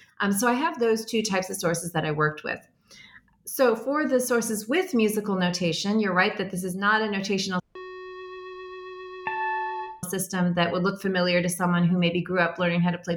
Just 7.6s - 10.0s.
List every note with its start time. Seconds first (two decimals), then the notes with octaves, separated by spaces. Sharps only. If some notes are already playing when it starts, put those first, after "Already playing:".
7.75 F#4
9.27 A5